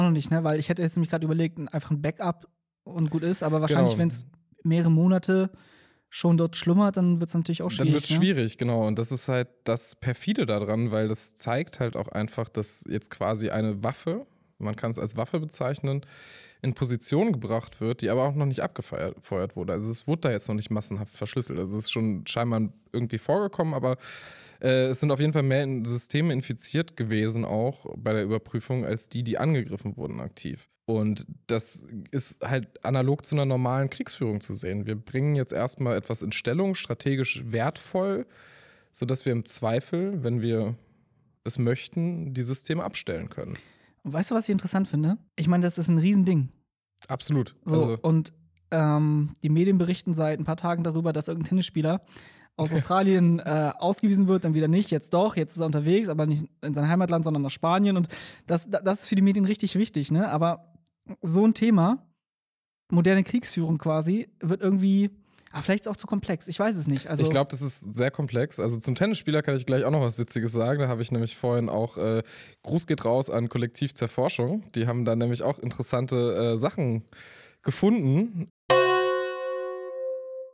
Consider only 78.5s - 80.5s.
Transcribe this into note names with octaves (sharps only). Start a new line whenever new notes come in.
F#4 C5